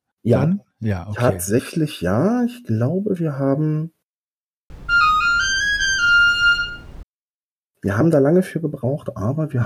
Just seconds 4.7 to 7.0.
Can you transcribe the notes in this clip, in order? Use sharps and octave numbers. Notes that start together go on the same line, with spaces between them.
F6
D#6
F6
G6
G#6
G6
F6